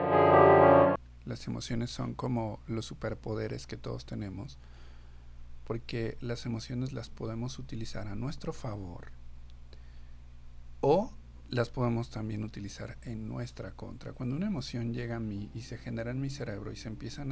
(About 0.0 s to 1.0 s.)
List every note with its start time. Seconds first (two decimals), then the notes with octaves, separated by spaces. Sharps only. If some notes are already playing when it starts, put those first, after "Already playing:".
Already playing: F#2 D3 F3
0.12 G#4
0.32 G4
0.60 C#4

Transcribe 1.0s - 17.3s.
Las emociones son como los superpoderes que todos tenemos. Porque las emociones las podemos utilizar a nuestro favor. O las podemos también utilizar en nuestra contra. Cuando una emoción llega a mí y se genera en mi cerebro y se empiezan